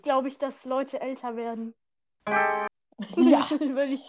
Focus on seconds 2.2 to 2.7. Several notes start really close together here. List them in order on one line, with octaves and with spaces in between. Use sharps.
G#3 G4 A4